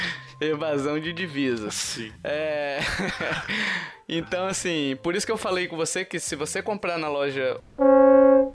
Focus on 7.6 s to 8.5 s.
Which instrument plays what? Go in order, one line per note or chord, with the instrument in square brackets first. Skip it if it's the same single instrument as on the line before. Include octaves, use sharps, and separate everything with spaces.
[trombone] C#4 [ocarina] C5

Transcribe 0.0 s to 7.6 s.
Evasão de divisas. Sim. É. então, assim, por isso que eu falei com você que se você comprar na loja